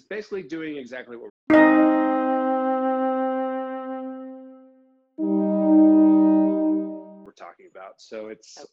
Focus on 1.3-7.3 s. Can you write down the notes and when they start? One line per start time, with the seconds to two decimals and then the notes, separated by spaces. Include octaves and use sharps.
1.50 C4 D#4 D#5
5.21 G3 D#4